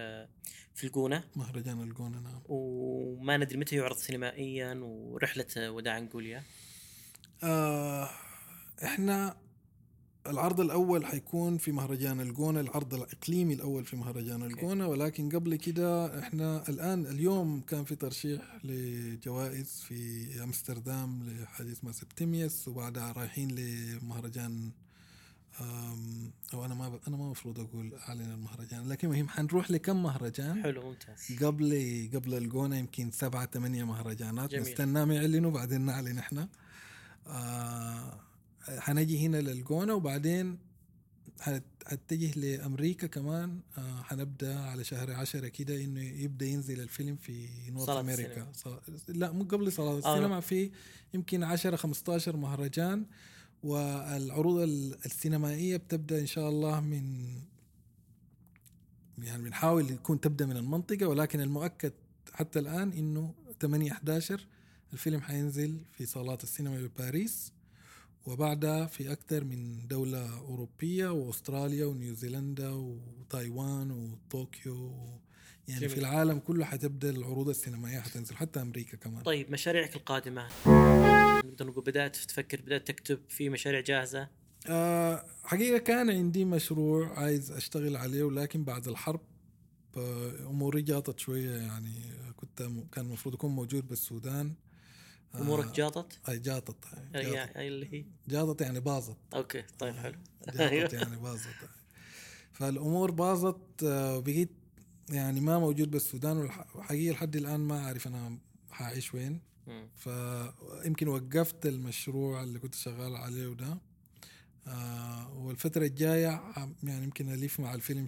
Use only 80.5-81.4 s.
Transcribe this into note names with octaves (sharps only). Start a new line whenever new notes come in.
D2
G#4